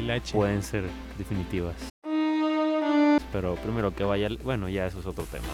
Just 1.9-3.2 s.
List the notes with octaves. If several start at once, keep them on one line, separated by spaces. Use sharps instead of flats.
D#4
D4